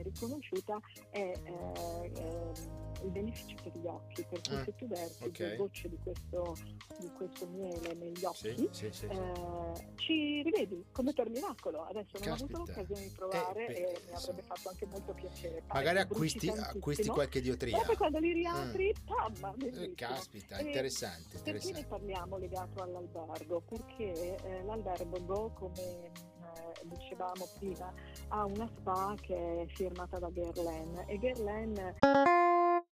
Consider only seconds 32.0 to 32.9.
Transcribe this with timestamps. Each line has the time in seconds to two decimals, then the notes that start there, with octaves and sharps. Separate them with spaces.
32.03 C#4
32.15 C#4
32.26 F4